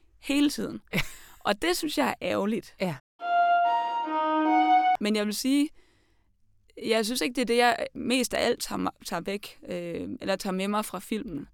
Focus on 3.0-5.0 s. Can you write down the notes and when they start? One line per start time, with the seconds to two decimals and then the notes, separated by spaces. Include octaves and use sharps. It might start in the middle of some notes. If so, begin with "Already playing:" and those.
3.21 F5
3.66 A#5
4.05 D#4
4.48 F#5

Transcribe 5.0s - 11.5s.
Men jeg vil sige, jeg synes ikke, det er det, jeg mest af alt tager, tager væk, øh, eller tager med mig fra filmen.